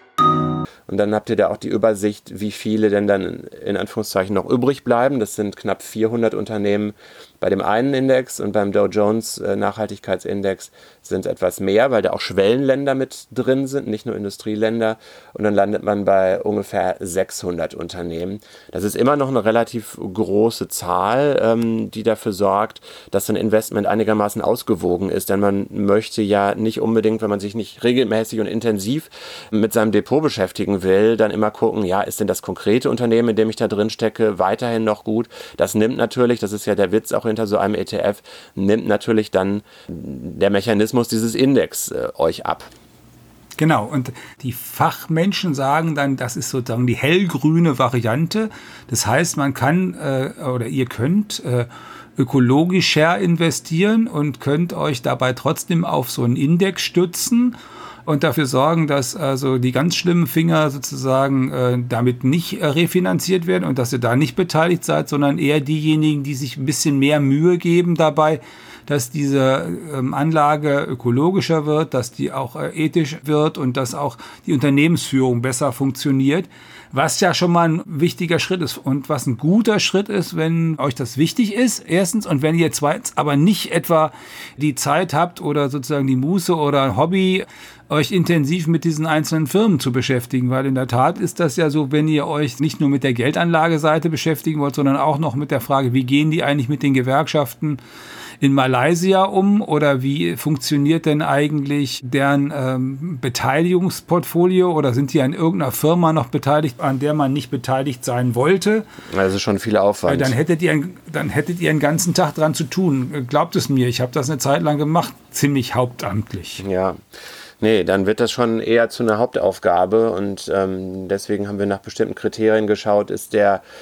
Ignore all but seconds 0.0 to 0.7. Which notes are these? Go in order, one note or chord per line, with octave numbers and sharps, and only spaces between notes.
F#2 D#3 F#3 B3 D#4 D#6